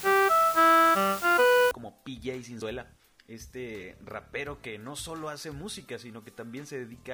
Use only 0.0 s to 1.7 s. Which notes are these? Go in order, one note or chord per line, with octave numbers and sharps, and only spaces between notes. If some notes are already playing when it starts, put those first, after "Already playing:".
G4
E5
E4
G3
F4
B4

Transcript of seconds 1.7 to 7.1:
como PJ Sinzuela, este rapero que no solo hace música, sino que también se dedica